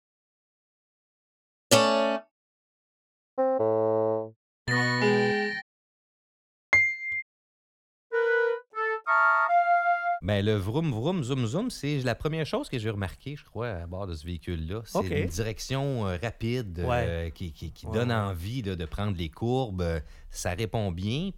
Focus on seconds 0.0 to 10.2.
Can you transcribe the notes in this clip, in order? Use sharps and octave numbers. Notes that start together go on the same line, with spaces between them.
A3 C#4 D5
C4
A2
B2 B3 C#6 A6 A#6
G#3 G5
C7
A#4 B4
A4
E5 A5 A#5 C#6 D#6 F6
F5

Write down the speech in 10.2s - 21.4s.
Ben, le vroom vroom zoom zoom, c'est la première chose que j'ai remarqué, je crois, à bord de ce véhicule-là. C'est OK. une direction euh, rapide euh, qui, qui- qui Ouais, donne envie là, de prendre les courbes. Ça répond bien.